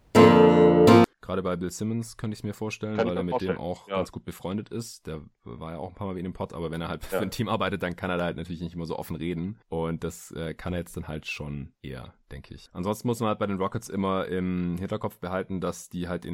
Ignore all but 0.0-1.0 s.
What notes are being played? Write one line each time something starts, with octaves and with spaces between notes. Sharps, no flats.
F2 D3 F3 A#3 C4
F3 A#3 C4